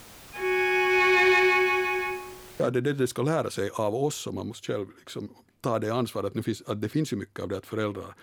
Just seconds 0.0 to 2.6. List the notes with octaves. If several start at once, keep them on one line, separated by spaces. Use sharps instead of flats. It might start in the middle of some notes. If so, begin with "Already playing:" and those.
F#4 G#5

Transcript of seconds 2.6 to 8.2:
Ja, det är det det ska lära sig av oss och man måste själv liksom ta det ansvaret. Nu finns, att det finns ju mycket av det att föräldrar,